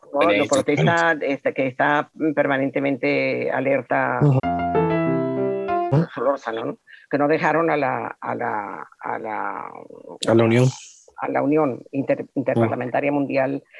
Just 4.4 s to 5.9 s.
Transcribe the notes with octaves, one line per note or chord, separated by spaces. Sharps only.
F2 F5
F5
E3 A4
E4
C3
G3
F4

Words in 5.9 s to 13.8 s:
Solorzano, ¿no? Que no dejaron a la, a la, a la, a la Unión. a la Unión Interparlamentaria Mundial